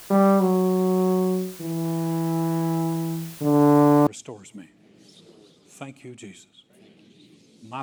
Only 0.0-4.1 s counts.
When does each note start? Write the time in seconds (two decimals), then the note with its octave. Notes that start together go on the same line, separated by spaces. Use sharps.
0.11 G3
0.40 F#3
1.61 E3
3.42 D3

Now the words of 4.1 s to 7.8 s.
restores me. Thank you, Jesus. My